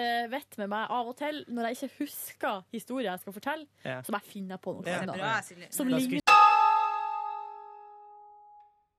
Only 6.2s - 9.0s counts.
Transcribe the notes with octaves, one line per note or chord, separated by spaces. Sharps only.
G#4 A5 D#6 E6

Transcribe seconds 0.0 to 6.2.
vite med meg av og til når jeg ikke husker historier jeg skal fortelle. Ja. som jeg finner på noe Ja. Bra, Som Da ligner.